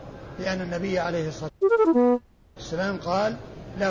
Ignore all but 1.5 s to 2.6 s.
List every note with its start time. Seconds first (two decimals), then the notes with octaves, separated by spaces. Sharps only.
1.62 G4
1.70 A#4
1.78 A4
1.86 E4
1.94 B3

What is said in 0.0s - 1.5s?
لأن النبي عليه الصلاة